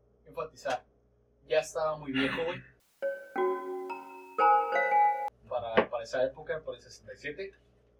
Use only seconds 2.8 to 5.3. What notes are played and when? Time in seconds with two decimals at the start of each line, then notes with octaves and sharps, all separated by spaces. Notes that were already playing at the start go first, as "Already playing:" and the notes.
3.02 C#5
3.36 C#4 F#4
3.90 A#5
4.38 A#4 C5 G#5 A#5
4.72 C5 C#5 F5
4.91 G#5